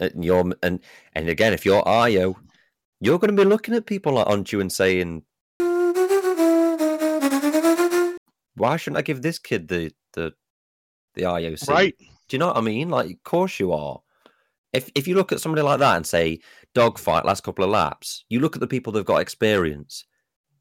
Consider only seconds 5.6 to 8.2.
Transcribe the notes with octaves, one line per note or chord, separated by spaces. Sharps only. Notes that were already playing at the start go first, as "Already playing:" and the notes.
Already playing: F4
F#4
G4
F#4
E4
D#4
D#4
C#4
C#4
D4
D#4
E4
F4
F4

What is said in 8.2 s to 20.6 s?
"Why shouldn't I give this kid the the the IOC?" right. Do you know what I mean? Like, of course you are. If if you look at somebody like that and say dogfight last couple of laps, you look at the people that've got experience.